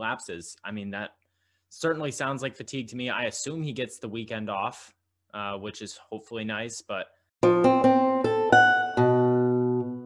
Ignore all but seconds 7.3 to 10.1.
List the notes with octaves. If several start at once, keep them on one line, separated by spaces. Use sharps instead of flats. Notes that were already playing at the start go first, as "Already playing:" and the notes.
F3
C4
C4
A4
F#5
B2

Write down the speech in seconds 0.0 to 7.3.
lapses. I mean, that certainly sounds like fatigue to me. I assume he gets the weekend off, uh, which is hopefully nice, but